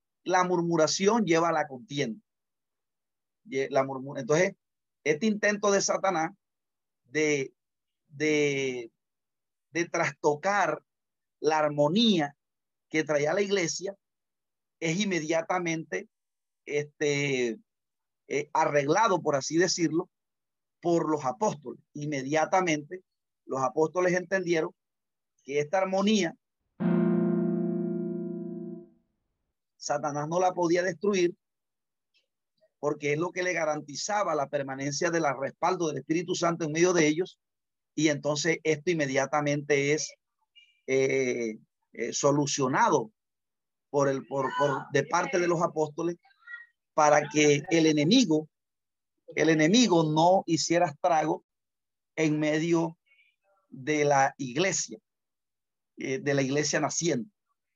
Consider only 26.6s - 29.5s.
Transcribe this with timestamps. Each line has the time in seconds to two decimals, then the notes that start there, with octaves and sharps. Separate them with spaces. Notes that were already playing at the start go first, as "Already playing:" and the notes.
26.80 F3 G#3 A#3 C4 E4 F4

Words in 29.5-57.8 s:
Satanás no la podía destruir porque es lo que le garantizaba la permanencia del respaldo del Espíritu Santo en medio de ellos. Y entonces esto inmediatamente es eh, eh, solucionado por el, por, por, de parte de los apóstoles para que el enemigo, el enemigo no hiciera estrago en medio de la iglesia, eh, de la iglesia naciente.